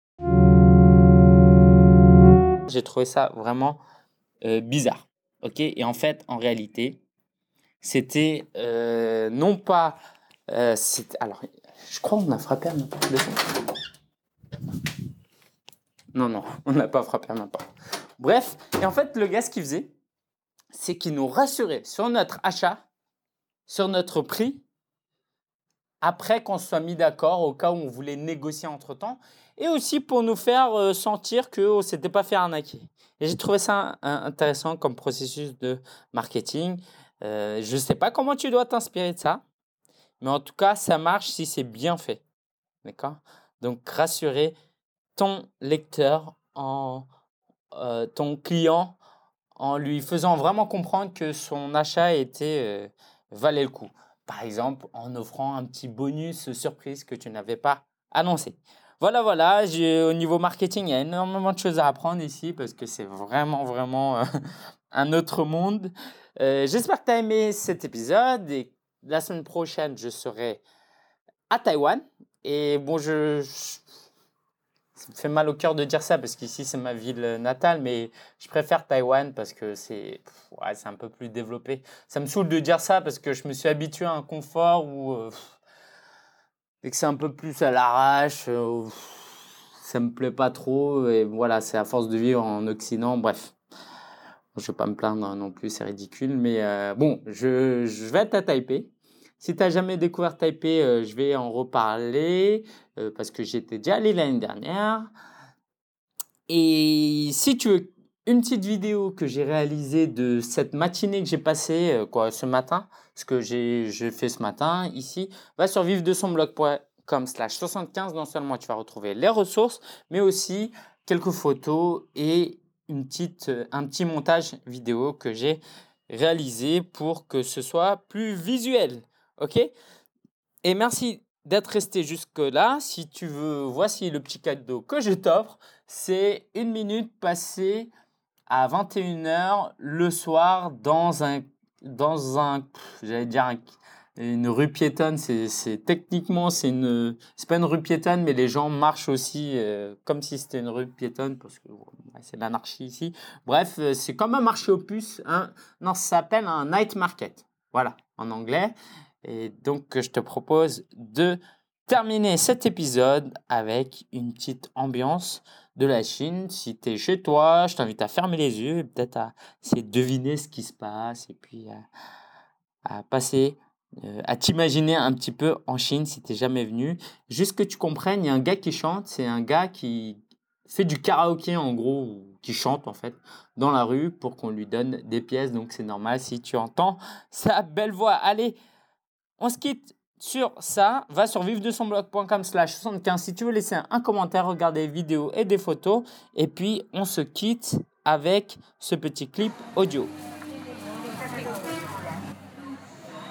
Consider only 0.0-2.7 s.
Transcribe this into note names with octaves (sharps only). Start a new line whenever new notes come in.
D#2 C#3 F#3 F4
F#4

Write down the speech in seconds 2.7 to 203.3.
J'ai trouvé ça vraiment bizarre. Ok? Et en fait, en réalité, c'était non pas euh, alors je crois qu'on a frappé à n'importe Non, non, on n'a pas frappé à n'importe. Bref, et en fait, le gars, ce qu'il faisait, c'est qu'il nous rassurait sur notre achat, sur notre prix, après qu'on soit mis d'accord au cas où on voulait négocier entre temps, et aussi pour nous faire euh, sentir que on s'était pas fait arnaquer. Et j'ai trouvé ça intéressant comme processus de marketing. Euh, je sais pas comment tu dois t'inspirer de ça, mais en tout cas, ça marche si c'est bien fait. D'accord? Donc, rassurer ton lecteur, euh, ton client, en lui faisant vraiment comprendre que son achat était euh, valait le coup. Par exemple, en offrant un petit bonus surprise que tu n'avais pas annoncé. Voilà, voilà, au niveau marketing, il y a énormément de choses à apprendre ici parce que c'est vraiment, vraiment euh, un autre monde. J'espère que tu as aimé cet épisode et la semaine prochaine, je serai à Taïwan. Et bon, je, ça me fait mal au cœur de dire ça parce qu'ici c'est ma ville natale, mais je préfère Taïwan parce que c'est ouais, un peu plus développé. Ça me saoule de dire ça parce que je me suis habitué à un confort où euh, que c'est un peu plus à l'arrache, euh, ça me plaît pas trop et voilà, c'est à force de vivre en Occident, bref. Je vais pas me plaindre non plus, c'est ridicule, mais euh, bon, je, je vais être à Taipei. Si tu n'as jamais découvert Taipei, euh, je vais en reparler euh, parce que j'étais déjà allé l'année dernière. Et si tu veux une petite vidéo que j'ai réalisée de cette matinée que j'ai passée quoi ce matin, ce que j'ai fait ce matin ici, va sur de son blog.com slash 75. Non seulement tu vas retrouver les ressources, mais aussi quelques photos et petite, euh, un petit montage vidéo que j'ai réalisé pour que ce soit plus visuel. Ok? Et merci d'être resté jusque-là. Si tu veux, voici le petit cadeau que je t'offre. C'est une minute passée à 21h le soir dans un, dans un, j'allais dire un, une rue piétonne, c'est techniquement c'est une c'est pas une rue piétonne, mais les gens marchent aussi euh, comme si c'était une rue piétonne parce que c'est l'anarchie ici. Bref, euh, c'est comme un marché aux puces. Hein. Non, ça s'appelle un night market. Voilà, en anglais. Et donc je te propose de terminer cet épisode avec une petite ambiance de la Chine. Si tu es chez toi, je t'invite à fermer les yeux et peut-être à essayer de deviner ce qui se passe et puis à, passer, euh, à t'imaginer un petit peu en Chine si t'es jamais venu. Juste que tu comprennes, il y a un gars qui chante, c'est un gars qui fait du karaoké en gros, qui chante en fait dans la rue pour qu'on lui donne des pièces. Donc c'est normal si tu entends sa belle voix. Allez, on se quitte sur ça, va sur vivre-de-son-blog.com slash 75 si tu veux laisser un commentaire, regarder des vidéos et des photos. Et puis, on se quitte avec ce petit clip audio.